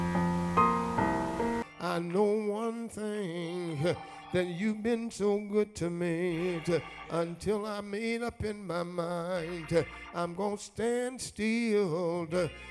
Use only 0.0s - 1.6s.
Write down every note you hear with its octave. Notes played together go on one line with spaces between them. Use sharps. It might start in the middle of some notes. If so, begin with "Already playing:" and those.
Already playing: F2
F2
A#3 C6 D#6
C2
A#3